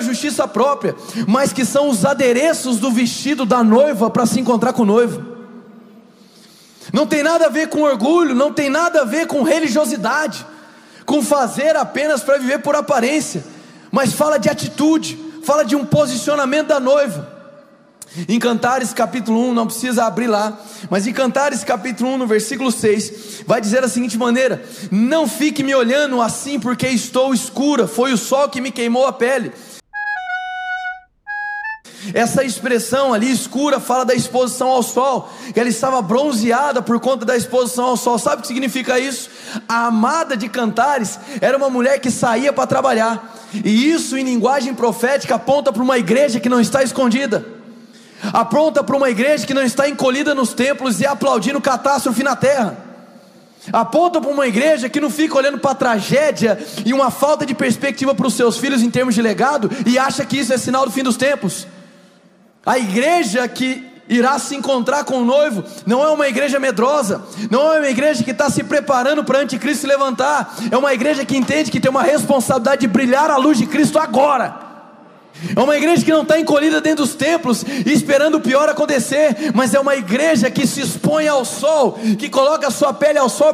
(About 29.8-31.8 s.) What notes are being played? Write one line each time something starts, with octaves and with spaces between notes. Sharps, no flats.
G#5
G#5
F#5
F#5
G#5
A5